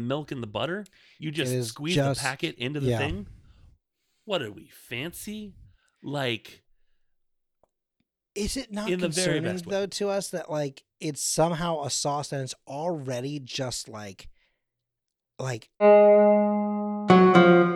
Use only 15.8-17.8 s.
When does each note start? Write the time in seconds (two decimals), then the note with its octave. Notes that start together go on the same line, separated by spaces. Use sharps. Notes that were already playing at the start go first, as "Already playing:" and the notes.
Already playing: G#3
17.10 F#3
17.35 F3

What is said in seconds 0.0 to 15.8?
milk and the butter. You just squeeze just- the packet into the yeah. thing. What are we fancy? Like Is it not In the very concerning best way. though to us that like it's somehow a sauce and it's already just like like